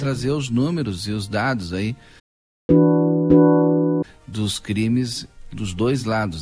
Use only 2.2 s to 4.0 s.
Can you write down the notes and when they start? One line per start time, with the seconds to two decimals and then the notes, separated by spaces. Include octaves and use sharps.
2.69 E3 D4 F#4 B4
3.30 E3 D4 F#4 B4